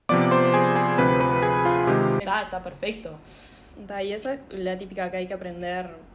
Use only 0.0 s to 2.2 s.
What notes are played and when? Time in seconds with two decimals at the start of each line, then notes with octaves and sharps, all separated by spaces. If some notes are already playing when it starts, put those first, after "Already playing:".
0.09 C3 F3 B3 D5 D6
0.31 C5 C6
0.54 G#4 G#5
0.76 G#4 G#5
0.98 D2 C3 F3 C4 B4 B5
1.20 B4 B5
1.42 G#4 G#5
1.65 F4 F5
1.87 C3 D#3 G#3 G4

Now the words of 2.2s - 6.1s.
está, está perfecto. Y eso es la típica que hay que aprender